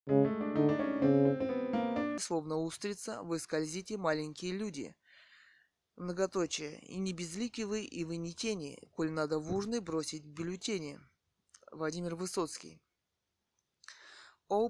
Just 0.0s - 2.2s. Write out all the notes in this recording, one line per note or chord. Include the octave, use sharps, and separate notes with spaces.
C#3 G#3
A3
D4
D3 D#4
D4
C#4
C#3 C4
C4
C4
B3
A#3
D4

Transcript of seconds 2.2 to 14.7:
словно устрица, вы скользите, маленькие люди. Многоточие. И не безлики вы, и вы не тени, коль надо в урны бросить бюллетени. Владимир Высоцкий. О,